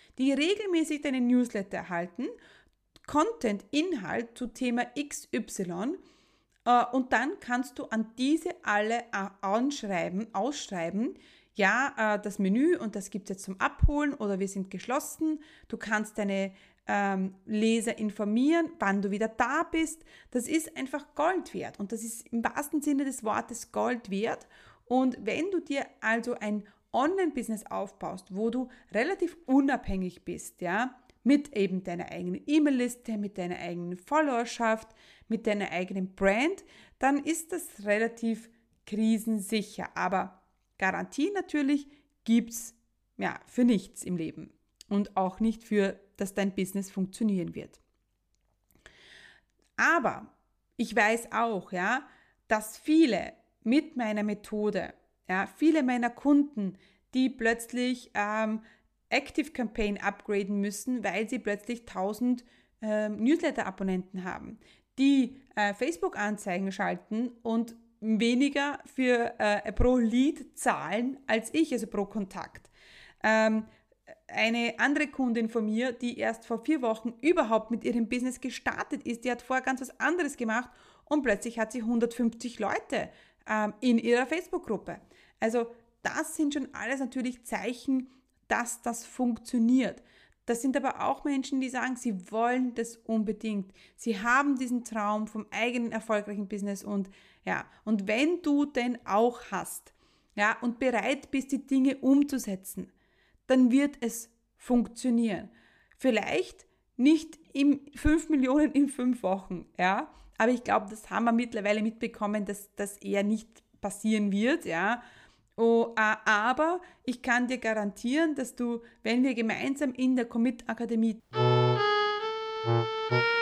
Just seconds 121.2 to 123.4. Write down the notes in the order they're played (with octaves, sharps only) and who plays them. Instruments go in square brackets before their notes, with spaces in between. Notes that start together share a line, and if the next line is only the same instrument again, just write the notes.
[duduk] B2 [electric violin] A4
[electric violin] G#4
A4
[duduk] A#2
[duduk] B2 [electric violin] A#4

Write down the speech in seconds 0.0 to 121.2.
die regelmäßig deine Newsletter erhalten, Content, Inhalt zu Thema XY äh, und dann kannst du an diese alle anschreiben, ausschreiben, ja, äh, das Menü und das gibt's jetzt zum Abholen oder wir sind geschlossen. Du kannst deine ähm, Leser informieren, wann du wieder da bist. Das ist einfach Gold wert und das ist im wahrsten Sinne des Wortes Gold wert. Und wenn du dir also ein Online-Business aufbaust, wo du relativ unabhängig bist, ja, mit eben deiner eigenen E-Mail-Liste, mit deiner eigenen Followerschaft, mit deiner eigenen Brand, dann ist das relativ krisensicher. Aber Garantie natürlich gibt's ja für nichts im Leben und auch nicht für, dass dein Business funktionieren wird. Aber ich weiß auch, ja, dass viele mit meiner Methode, ja, viele meiner Kunden, die plötzlich ähm, Active Campaign upgraden müssen, weil sie plötzlich 1000 äh, Newsletter-Abonnenten haben, die äh, Facebook-Anzeigen schalten und weniger für äh, pro Lead zahlen als ich, also pro Kontakt. Ähm, eine andere Kundin von mir, die erst vor vier Wochen überhaupt mit ihrem Business gestartet ist, die hat vorher ganz was anderes gemacht und plötzlich hat sie 150 Leute ähm, in ihrer Facebook-Gruppe. Also das sind schon alles natürlich Zeichen, dass das funktioniert. Das sind aber auch Menschen, die sagen, sie wollen das unbedingt. Sie haben diesen Traum vom eigenen erfolgreichen Business und ja, und wenn du den auch hast, ja, und bereit bist, die Dinge umzusetzen, dann wird es funktionieren. Vielleicht nicht im 5 Millionen in 5 Wochen, ja, aber ich glaube, das haben wir mittlerweile mitbekommen, dass das eher nicht passieren wird, ja. Oh, aber ich kann dir garantieren, dass du, wenn wir gemeinsam in der Commit Akademie